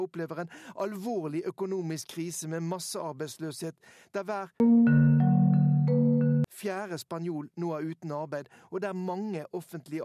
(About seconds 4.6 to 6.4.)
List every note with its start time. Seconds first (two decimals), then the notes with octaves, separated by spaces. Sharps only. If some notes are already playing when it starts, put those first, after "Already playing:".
Already playing: A#3 A#4
4.87 D3
5.20 F#3
5.54 D3
5.87 A#3 B4
6.21 D3